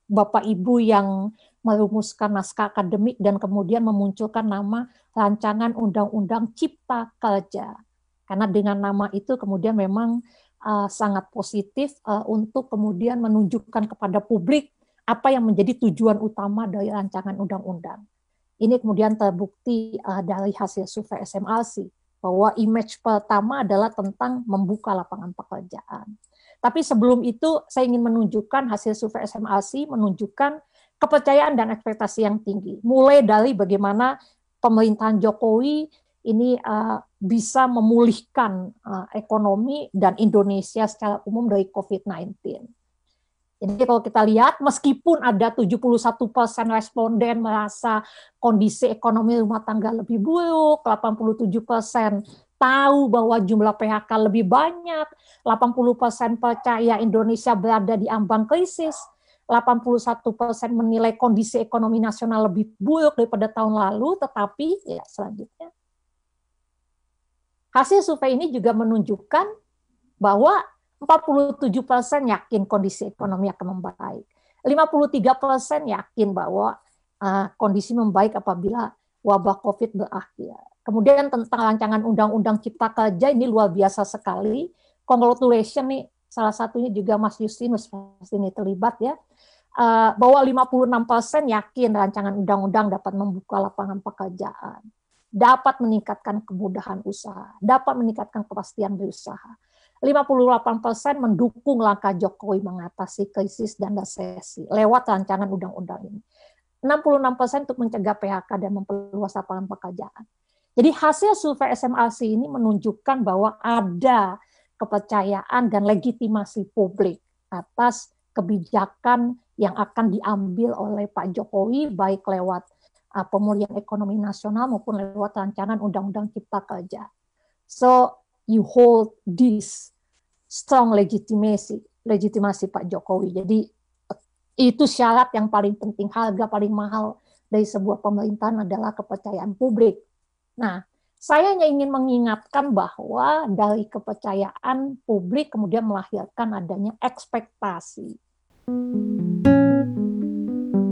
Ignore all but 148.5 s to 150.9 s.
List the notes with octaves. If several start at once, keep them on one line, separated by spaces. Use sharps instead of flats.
B3
G#3
F3
A#2 C#4
B3
G#3
D4
B3
G3